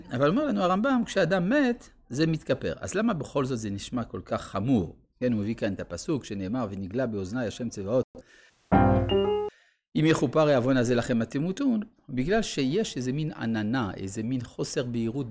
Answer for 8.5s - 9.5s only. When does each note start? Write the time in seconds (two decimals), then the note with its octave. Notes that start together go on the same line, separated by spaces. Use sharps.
8.72 A#1 G2 C4 G5
9.09 G3 F7
9.24 G#4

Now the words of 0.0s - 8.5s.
אבל אומר לנו הרמב"ם, כשאדם מת, זה מתכפר. אז למה בכל זאת זה נשמע כל כך חמור? כן, הוא מביא כאן את הפסוק שנאמר, ונגלה באוזני השם צבאות,